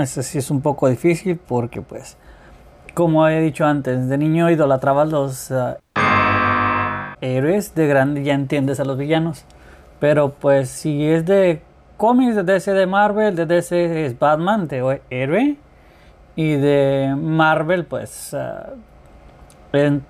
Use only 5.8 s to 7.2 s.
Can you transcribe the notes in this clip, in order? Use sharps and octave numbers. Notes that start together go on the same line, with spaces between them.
G1 G#2 G6 C7